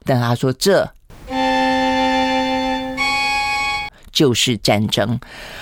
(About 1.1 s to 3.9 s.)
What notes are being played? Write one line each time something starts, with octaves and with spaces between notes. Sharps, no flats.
C4 A5
G#5 C#6